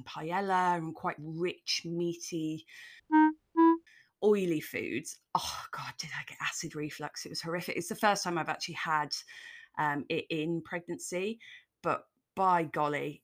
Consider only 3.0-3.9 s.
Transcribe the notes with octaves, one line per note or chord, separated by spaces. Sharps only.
D#4
E4